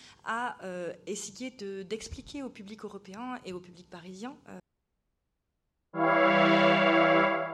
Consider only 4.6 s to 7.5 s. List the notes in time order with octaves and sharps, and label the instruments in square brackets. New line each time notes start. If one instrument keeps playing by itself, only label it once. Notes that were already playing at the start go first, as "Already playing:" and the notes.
[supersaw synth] E3 G3 E4 C#5 F5